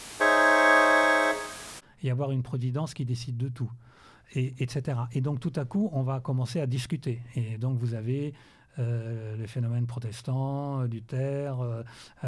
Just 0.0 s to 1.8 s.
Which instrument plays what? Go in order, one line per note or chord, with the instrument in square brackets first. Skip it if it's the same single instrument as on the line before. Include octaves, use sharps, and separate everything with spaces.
[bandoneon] D#4 G#4 C5 C#5 E5 C#6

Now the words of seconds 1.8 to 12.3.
et avoir une providence qui décide de tout, et, etc. Et donc tout à coup, on va commencer à discuter. Et donc vous avez euh, le phénomène protestant, Luther,